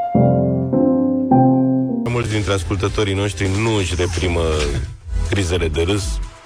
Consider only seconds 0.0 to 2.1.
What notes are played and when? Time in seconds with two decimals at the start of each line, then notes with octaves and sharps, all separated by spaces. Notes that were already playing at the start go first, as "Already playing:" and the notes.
Already playing: F5
0.15 F2 C3 G3 C4
0.73 G2 F3 C4
1.31 C3 F3 C4 G5
1.89 A#3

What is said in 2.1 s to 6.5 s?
mulți dintre ascultătorii noștri nu își reprimă crizele de râs.